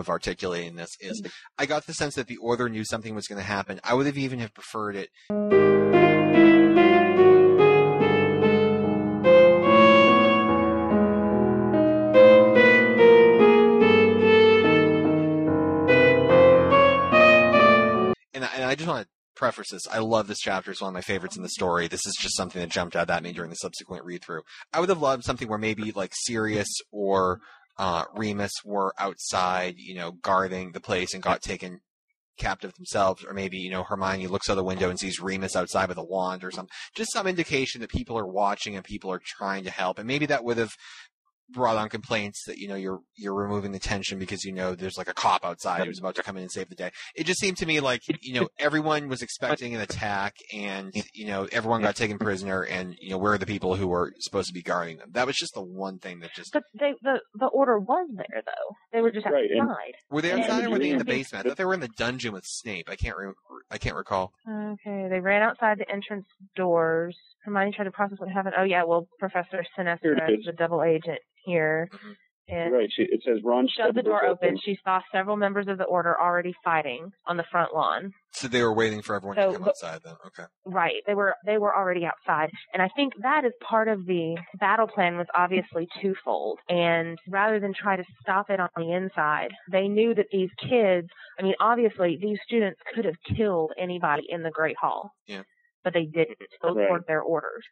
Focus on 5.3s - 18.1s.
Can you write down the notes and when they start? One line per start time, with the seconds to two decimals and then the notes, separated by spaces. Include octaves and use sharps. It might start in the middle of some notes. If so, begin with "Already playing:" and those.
Already playing: G#3
5.51 G#1 G4
5.93 D#3 F4
6.34 G#2 E4
6.76 F#3 F4
7.17 G#1 F#4
7.58 D3 G#4
8.00 G2 A4
8.42 G#3 A4
8.83 B1
9.25 F3 C5
9.66 A2 C#5
10.07 B3
10.49 E2
10.91 G#3
11.31 B2
11.73 D#4
12.14 A2 C5
12.56 A#3 B4
12.98 F3 A#4
13.39 A#3 G#4
13.81 G2 A4
14.21 G3 A4
14.64 D#3
15.05 D#3
15.47 F#1
15.88 C3 B4
16.29 F2 C5
16.71 C4 C#5
17.12 A#2 D#5
17.53 A3 D5
17.95 F#3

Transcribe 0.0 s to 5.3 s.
of articulating this, is I got the sense that the Order knew something was going to happen. I would have even have preferred it,